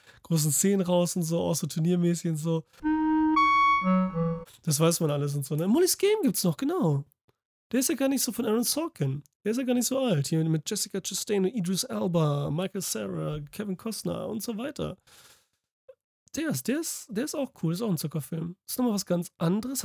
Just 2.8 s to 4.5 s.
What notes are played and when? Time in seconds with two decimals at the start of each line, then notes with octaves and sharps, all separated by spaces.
2.85 D#4
3.36 C#6
3.84 F#3
4.13 E3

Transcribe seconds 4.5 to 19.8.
Das weiß man alles und so. Ne? Molly's Game gibt's noch, genau. Der ist ja gar nicht so von Aaron Sorkin. Der ist ja gar nicht so alt. Hier mit Jessica Chastain, Idris Elba, Michael Sarah, Kevin Costner und so weiter. Der ist, der ist, der ist auch cool. Ist auch ein Zuckerfilm. Ist nochmal was ganz anderes.